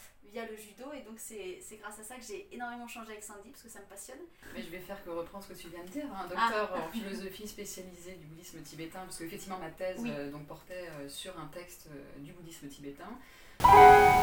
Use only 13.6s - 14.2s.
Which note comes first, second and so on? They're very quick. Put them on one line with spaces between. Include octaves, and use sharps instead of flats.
B5 G5 G#4 F#5